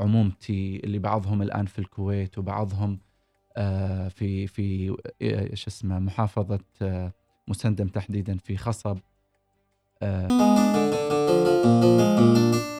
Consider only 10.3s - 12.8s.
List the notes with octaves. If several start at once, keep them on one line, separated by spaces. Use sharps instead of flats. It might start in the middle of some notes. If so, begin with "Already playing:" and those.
Already playing: B3
G#3
D4
D3
D3
D3
F3
F3
A#2
F3
G#3
A#2
D4
D4